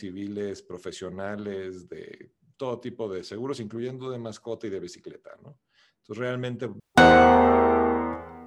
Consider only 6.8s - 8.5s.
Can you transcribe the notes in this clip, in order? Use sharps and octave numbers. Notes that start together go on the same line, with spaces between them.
E2 A3 B3 G4 A#4 C5 D#5 F#5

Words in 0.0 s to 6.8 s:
civiles, profesionales, de todo tipo de seguros, incluyendo de mascota y de bicicleta, ¿no? Entonces, realmente